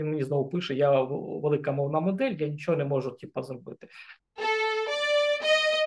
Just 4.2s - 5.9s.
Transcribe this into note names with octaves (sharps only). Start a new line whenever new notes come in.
A4
D5
D#5